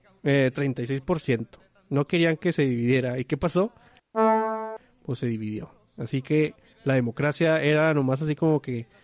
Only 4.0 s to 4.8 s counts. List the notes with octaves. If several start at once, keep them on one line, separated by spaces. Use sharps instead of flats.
A3